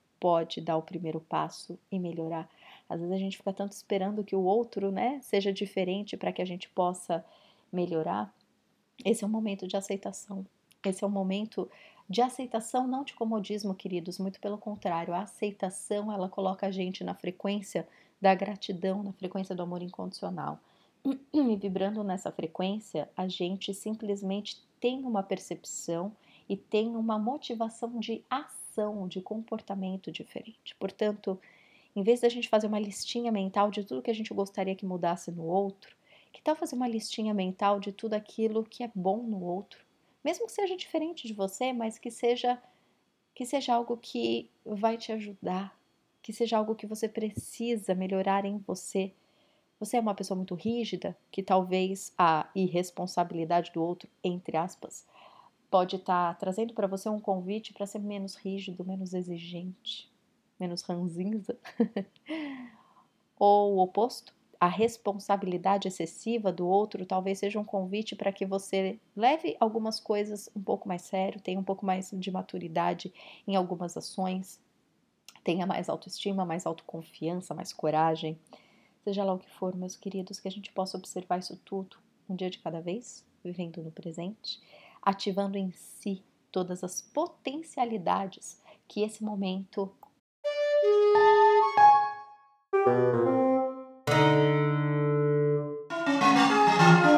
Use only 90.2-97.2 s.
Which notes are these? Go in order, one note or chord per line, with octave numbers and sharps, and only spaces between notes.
D5
G#4
A5
C#6
G#5 C#6
G4
B2
A#2
C4
D3 D#4
E4
C#4
G#3
A3
G#4
F#3
E3
F4
D4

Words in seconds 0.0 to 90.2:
pode dar o primeiro passo e melhorar? Às vezes a gente fica tanto esperando que o outro, né, seja diferente para que a gente possa melhorar. Esse é um momento de aceitação. Esse é um momento de aceitação, não de comodismo, queridos, muito pelo contrário. A aceitação, ela coloca a gente na frequência da gratidão, na frequência do amor incondicional. E vibrando nessa frequência, a gente simplesmente tem uma percepção e tem uma motivação de ação, de comportamento diferente. Portanto, em vez da gente fazer uma listinha mental de tudo que a gente gostaria que mudasse no outro, que tal fazer uma listinha mental de tudo aquilo que é bom no outro? Mesmo que seja diferente de você, mas que seja que seja algo que vai te ajudar, que seja algo que você precisa melhorar em você. Você é uma pessoa muito rígida, que talvez a irresponsabilidade do outro, entre aspas, pode estar tá trazendo para você um convite para ser menos rígido, menos exigente, menos ranzinza. Ou o oposto, a responsabilidade excessiva do outro talvez seja um convite para que você leve algumas coisas um pouco mais sério, tenha um pouco mais de maturidade em algumas ações, tenha mais autoestima, mais autoconfiança, mais coragem. Seja lá o que for, meus queridos, que a gente possa observar isso tudo um dia de cada vez, vivendo no presente, ativando em si todas as potencialidades que esse momento